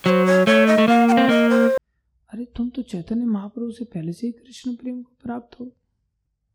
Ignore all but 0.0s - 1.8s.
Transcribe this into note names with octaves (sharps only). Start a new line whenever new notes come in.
F#3 C5 C#5
C#5
A3 C#5
D#5
A3
A#3 F5
G5
F5
C4
A#3 D#5
C5